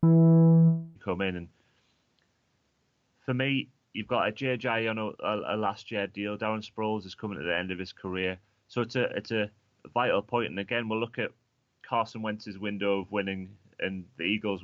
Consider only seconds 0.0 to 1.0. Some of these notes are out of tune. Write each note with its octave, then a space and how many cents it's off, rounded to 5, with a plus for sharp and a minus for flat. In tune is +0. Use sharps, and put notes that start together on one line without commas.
E3 -5